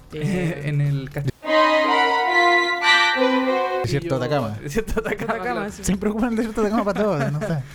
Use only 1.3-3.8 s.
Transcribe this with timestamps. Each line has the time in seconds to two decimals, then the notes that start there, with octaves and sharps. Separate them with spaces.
1.46 C#4 D#4 D#5 B5 C6
1.88 A#4 F#5 B5
2.28 F4 B6
2.82 A5 D6 F#6 G6 A#6 B6
3.15 C4 B4
3.46 F#4 C5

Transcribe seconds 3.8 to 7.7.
Desierto de Atacama. Desierto de Atacama, Atacama, claro. sí. Siempre ocupan el desierto de cama para todos, no sé.